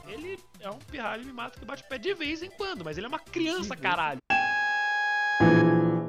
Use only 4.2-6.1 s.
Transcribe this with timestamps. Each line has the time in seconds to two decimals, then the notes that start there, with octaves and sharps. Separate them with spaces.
4.30 G5 G#5 E7
5.40 A#1 E3 F3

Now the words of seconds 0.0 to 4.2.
Ele é um pirralho mimado que bate o pé de vez em quando, mas ele é uma criança, caralho.